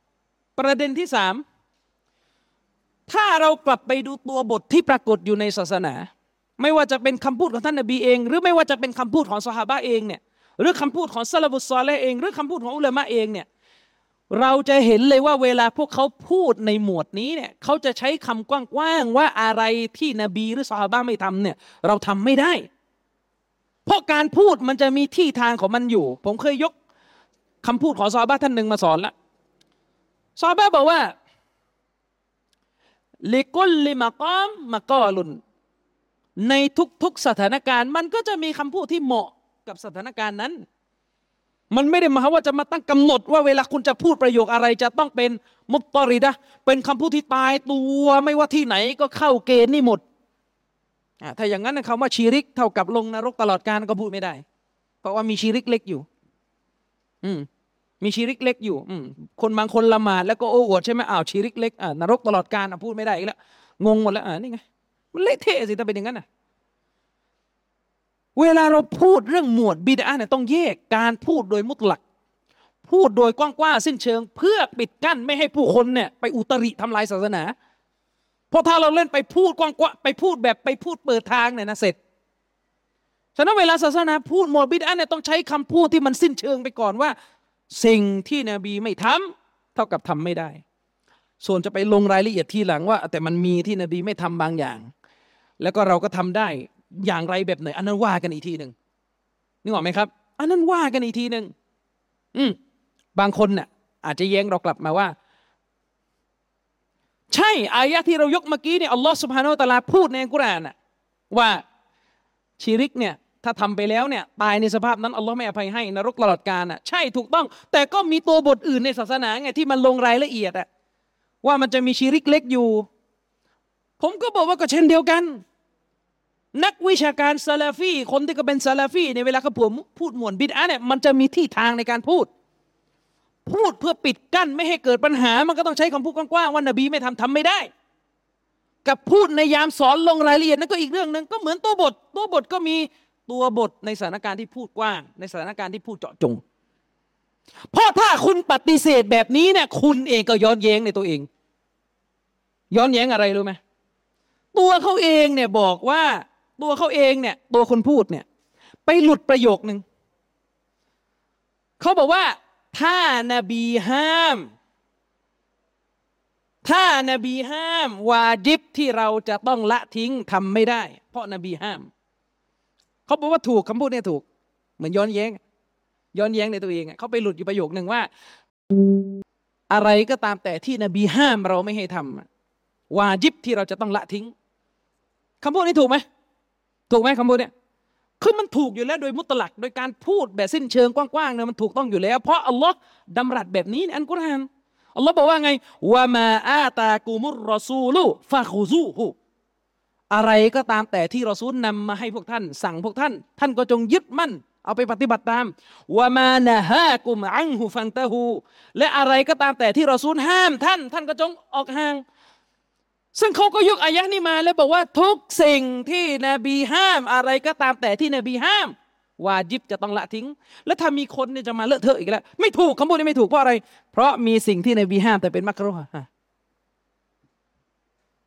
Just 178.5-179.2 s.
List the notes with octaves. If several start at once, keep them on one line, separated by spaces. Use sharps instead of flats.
G3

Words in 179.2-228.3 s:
อะไรก็ตามแต่ที่นบีห้ามเราไม่ให้ทำวาจิบที่เราจะต้องละทิ้งคำพูดนี้ถูกไหมถูกไหมคำพูดเนี่ยคือมันถูกอยู่แล้วโดยมุตลัก โดยการพูดแบบสิ้นเชิงกว้างๆเนี่ยมันถูกต้องอยู่แล้ว เพราะอัลลอฮ์ดำรัสแบบนี้ในอันกุรอานอัลลอฮ์บอกว่าไงว่ามาอาตากูมุรรอซูลูฟาคูซูฮูอะไรก็ตามแต่ที่รอซูลนำมาให้พวกท่าน สั่งพวกท่าน ท่านก็จงยึดมั่นเอาไปปฏิบัติตามว่ามานะฮะกุมอังหูฟังตะฮูและอะไรก็ตามแต่ที่รอซูลห้ามท่าน ท่านก็จงออกห่างซึ่งเขาก็ยกอายะนี้มาแล้วบอกว่าทุกสิ่งที่นบีห้ามอะไรก็ตามแต่ที่นบีห้ามวาจิบจะต้องละทิ้งแล้วถ้ามีคนเนี่ยจะมาเลอะเทอะอีกแล้ว ไม่ถูกคำพูดนี้ไม่ถูกเพราะอะไรเพราะมีสิ่งที่นบีห้ามแต่เป็นมักรุฮะ